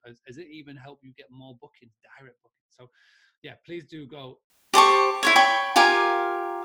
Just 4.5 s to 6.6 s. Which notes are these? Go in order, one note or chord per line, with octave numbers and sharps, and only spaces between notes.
G4 C5 A5 C#6
E4 C5 C#5
C#5 G5 B5 C#6
F4 G4 A#4 G#5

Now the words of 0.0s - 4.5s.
Has, has it even helped you get more bookings, direct bookings? So, yeah, please do go